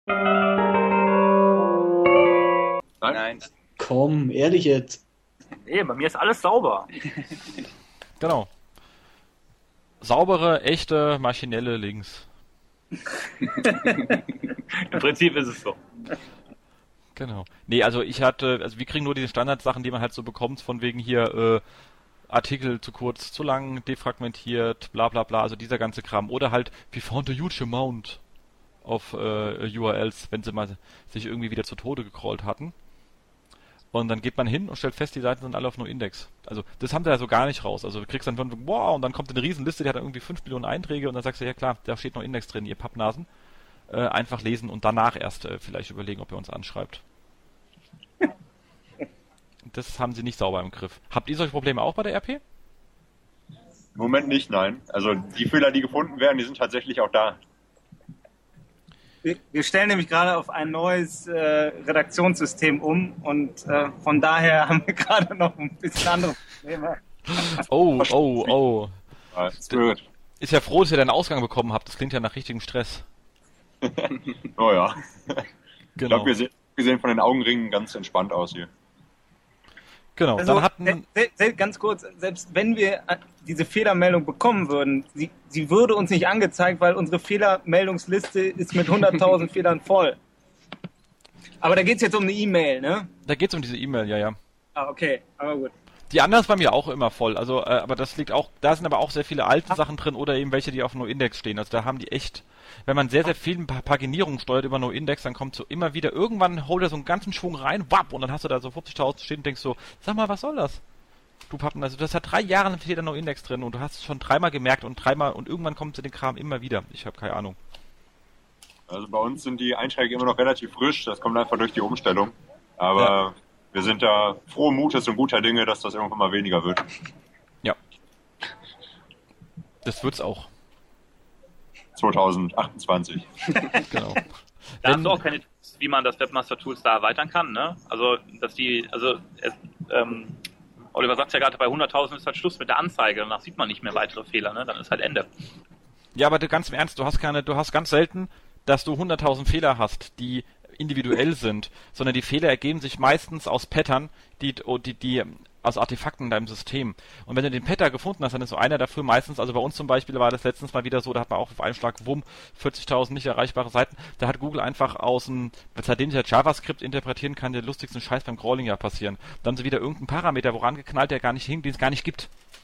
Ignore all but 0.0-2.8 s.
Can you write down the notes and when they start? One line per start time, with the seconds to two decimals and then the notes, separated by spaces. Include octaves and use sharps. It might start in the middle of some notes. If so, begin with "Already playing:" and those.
0.09 G3 D#5 F5
0.25 E5 F#5
0.35 F5
0.42 D5 E5
0.58 G#4 A#4
0.74 A#4 C5
0.91 A#4 C5
1.07 B4 C#5
1.57 F3
2.06 C#5
2.16 D5
2.25 B4 C#5